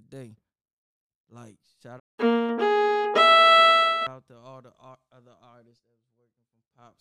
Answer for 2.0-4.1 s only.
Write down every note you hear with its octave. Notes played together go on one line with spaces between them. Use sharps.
A#3
G#4
E5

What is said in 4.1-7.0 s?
out to all the ar- other artists that was Pop